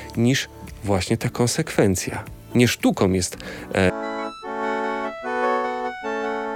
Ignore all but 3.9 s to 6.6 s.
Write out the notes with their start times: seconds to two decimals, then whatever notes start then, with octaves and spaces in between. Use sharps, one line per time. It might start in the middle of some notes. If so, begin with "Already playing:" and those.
Already playing: A3 C#4 E4
4.02 B5
4.18 C#6
4.22 E6
4.43 A3 C#4 F#4 A4
4.62 F#5
4.83 F#5
5.03 E5
5.23 B3 F#4 A4 B4
5.43 C#5
5.64 F#5
5.84 F#5
6.03 A3 C#4 A4 A5
6.23 F#5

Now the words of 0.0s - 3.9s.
niż właśnie ta konsekwencja. Nie sztuką jest e,